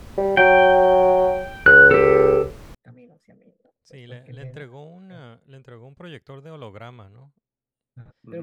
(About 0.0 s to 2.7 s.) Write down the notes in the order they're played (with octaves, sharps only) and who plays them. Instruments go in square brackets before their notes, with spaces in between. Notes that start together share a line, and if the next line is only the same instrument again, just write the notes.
[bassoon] G3
[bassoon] F#3 [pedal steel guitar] G5
[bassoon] C#2 [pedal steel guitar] F#6
[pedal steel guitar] G4 A4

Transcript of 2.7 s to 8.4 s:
camino hacia mí, ¿no? Pues Sí, le, porque le le- entregó una, le entregó un proyector de holograma, ¿no? Pero